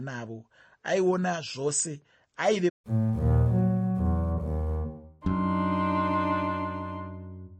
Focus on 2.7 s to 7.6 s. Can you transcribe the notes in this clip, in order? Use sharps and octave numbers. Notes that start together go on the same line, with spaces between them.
A2
A#1 D#2
F#3
E2
D#2
F#2 D4 D#4 C6